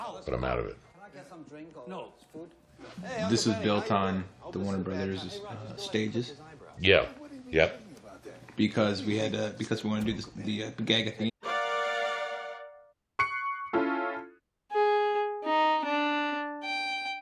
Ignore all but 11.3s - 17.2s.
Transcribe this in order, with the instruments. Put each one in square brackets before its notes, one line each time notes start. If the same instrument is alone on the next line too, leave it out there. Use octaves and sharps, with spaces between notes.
[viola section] A#4 D5 F5 F#5
[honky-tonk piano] C#6 F#6 C7 C#7
C#4 E4 F4 A4
[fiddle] G#4
D#4
D4
G5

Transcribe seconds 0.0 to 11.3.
but I'm out of it. No. This was built on the Warner Brothers uh, stages Yeah, yep, because we had uh, because we want to do this, the uh, gag at the